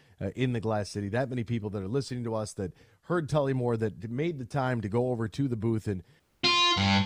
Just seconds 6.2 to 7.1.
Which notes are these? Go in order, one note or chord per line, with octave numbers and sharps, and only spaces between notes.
F4
G2